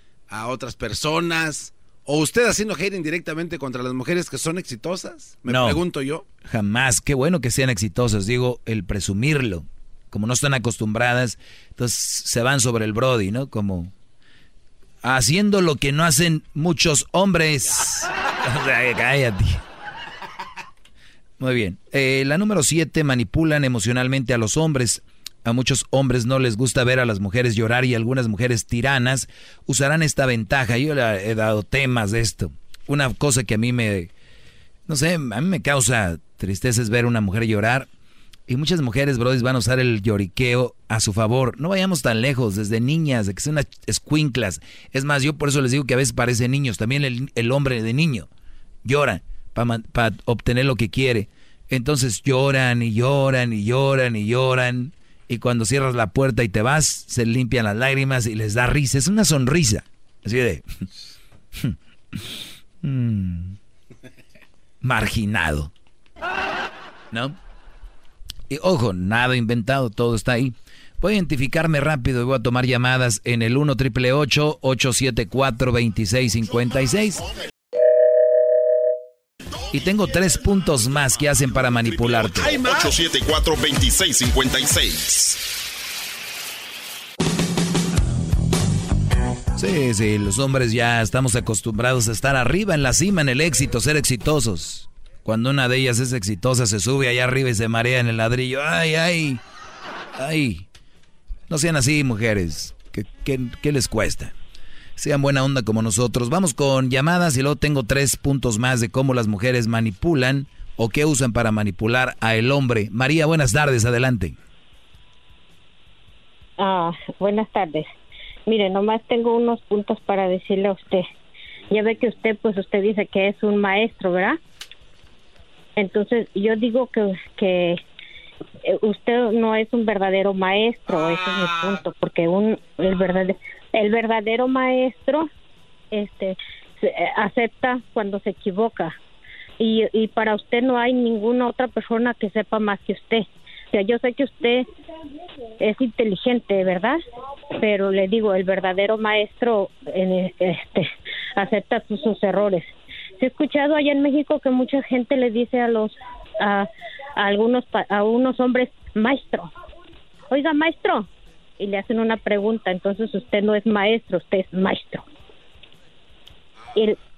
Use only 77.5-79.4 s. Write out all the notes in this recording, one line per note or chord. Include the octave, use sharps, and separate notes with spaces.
B4 D5 D#5